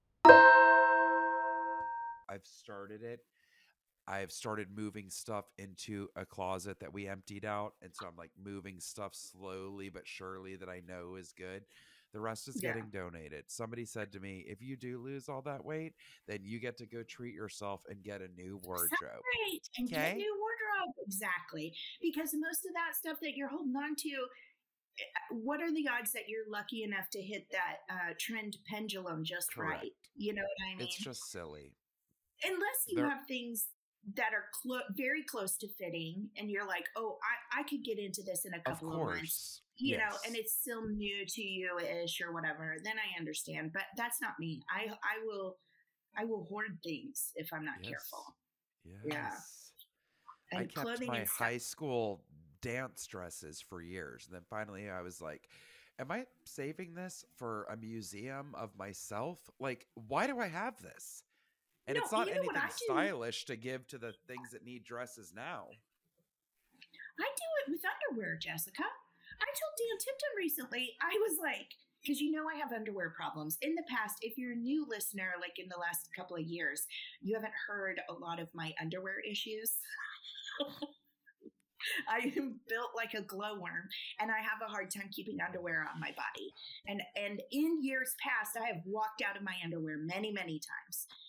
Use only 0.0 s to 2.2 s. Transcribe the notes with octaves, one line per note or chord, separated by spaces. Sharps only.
E4 C5 A#5 G6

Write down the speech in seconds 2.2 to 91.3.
I've started it. I've started moving stuff into a closet that we emptied out. And so I'm like moving stuff slowly but surely that I know is good. The rest is Yeah. getting donated. Somebody said to me, if you do lose all that weight, then you get to go treat yourself and get a new wardrobe. Right. And get a new wardrobe. Exactly. Because most of that stuff that you're holding on to, eh, what are the odds that you're lucky enough to hit that uh, trend pendulum just right? You know what I mean? It's just silly. Unless you there- have things that are clo- very close to fitting and you're like, oh, I, I could get into this in a Of couple of, months. course. You know, and it's still new to you ish or whatever, then I understand. But that's not me. I I will I will hoard things if I'm not Yes. careful. Yes. And I kept clothing my high school dance dresses for years. And then finally I was like, am I saving this for a museum of myself? Like, why do I have this? And No, it's not you know what anything do? stylish to give to the things that need dresses now. I do it with underwear, Jessica. I told Dan Tipton recently, I was like, because you know I have underwear problems. In the past, if you're a new listener, like in the last couple of years, you haven't heard a lot of my underwear issues. I am built like a glowworm and I have a hard time keeping underwear on my body. And and in years past, I have walked out of my underwear many, many times